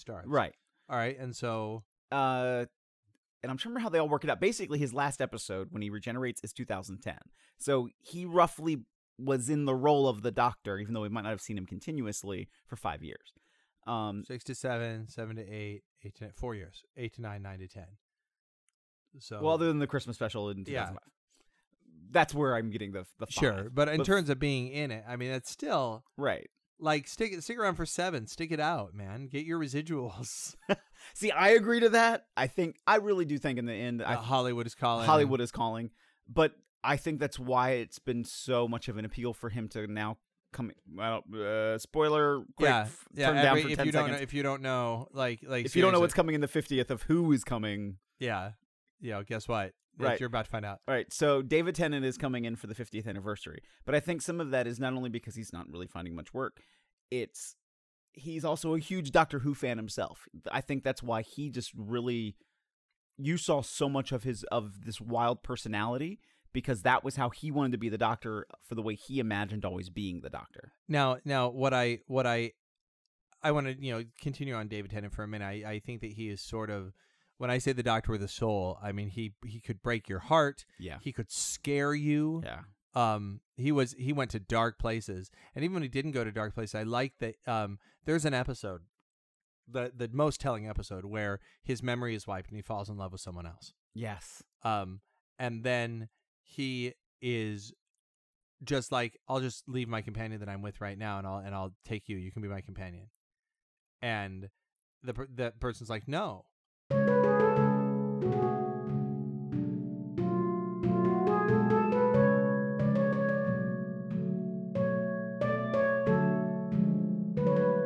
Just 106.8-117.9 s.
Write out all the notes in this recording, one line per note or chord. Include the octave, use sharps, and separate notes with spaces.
C#3 G#3 C#5
B4
G#4
A4
C#3 G#3 A4
B2 A3 F#4
G#4
F#4
C#3 G#3
B2 F#3 A3 D4
B2 F#3 A3 F4
B2 F#3 A3 F4
F#4
G#4
B2 G#3 A4
A4
B4
C#3 G#3 C#5
C#3 F3 G#3 D5
C#5
C#5
D5
B2 F#3 A3
D3 F#3 A3
B2 F#3 A3 C#5
B2 A3 D5
C#5
D3 F#3 A3 A4
D3 F3 G#3
D3 F#3 A3 B4
C#5
B4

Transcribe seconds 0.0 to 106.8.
starts. right. All right. And so Uh, and I'm trying to remember how they all work it out. Basically, his last episode when he regenerates is 2010. So he roughly was in the role of the Doctor, even though we might not have seen him continuously for five years. Um, six to seven, seven to eight, eight to nine, four years, eight to nine, nine to ten. So well, other than the Christmas special in Yeah. That's where I'm getting the the five. sure, but in But- terms of being in it, I mean, that's still right. Like stick it, stick around for seven, stick it out, man. Get your residuals. See, I agree to that. I think I really do think in the end, Uh, I, Hollywood is calling. Hollywood is calling, but I think that's why it's been so much of an appeal for him to now come. Well, uh, spoiler, quick, yeah, f- yeah. turn down for if ten you don't know, if you don't know, like like if you don't know what's coming in the fiftieth of who is coming, yeah, yeah. Guess what? Right. you're about to find out. all right. So David Tennant is coming in for the fiftieth anniversary, but I think some of that is not only because he's not really finding much work, it's he's also a huge Doctor Who fan himself. I think that's why he just really you saw so much of his of this wild personality because that was how he wanted to be the Doctor for the way he imagined always being the Doctor. Now, now, what I what I I want to you know continue on David Tennant for a minute. I, I think that he is sort of when I say the Doctor with a soul, I mean he he could break your heart. Yeah. He could scare you. Yeah. Um, he was he went to dark places, and even when he didn't go to dark places, I like that. Um, there's an episode, the the most telling episode where his memory is wiped and he falls in love with someone else. Yes. Um, and then he is just like, I'll just leave my companion that I'm with right now, and I'll and I'll take you. You can be my companion. And the that person's like, no,